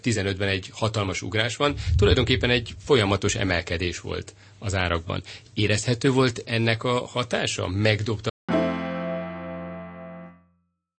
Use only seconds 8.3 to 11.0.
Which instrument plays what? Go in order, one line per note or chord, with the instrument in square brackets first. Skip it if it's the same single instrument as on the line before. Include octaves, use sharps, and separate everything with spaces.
[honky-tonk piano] F2 A3 C4 E4